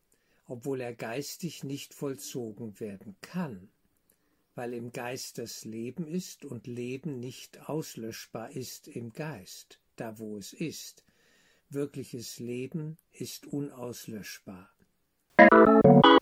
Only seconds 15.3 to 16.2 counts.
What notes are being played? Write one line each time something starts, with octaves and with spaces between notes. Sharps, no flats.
G#3 A#3 E4 C#5 D#5 F5
A3 E4 G4 A4 B4
A3 C#4 A4
D3 F#3 A#3 B3
C#4 E4 G#4 B4 B5 C#6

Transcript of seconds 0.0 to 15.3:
obwohl er geistig nicht vollzogen werden kann, weil im Geist das Leben ist und Leben nicht auslöschbar ist im Geist, da wo es ist. Wirkliches Leben ist unauslöschbar.